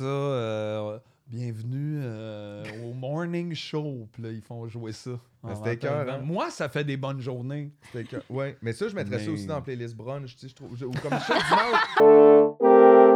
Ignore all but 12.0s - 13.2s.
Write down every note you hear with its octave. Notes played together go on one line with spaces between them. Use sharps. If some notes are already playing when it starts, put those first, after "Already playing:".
Already playing: D3 A3 D4 A4
A3 C4 G4 A#4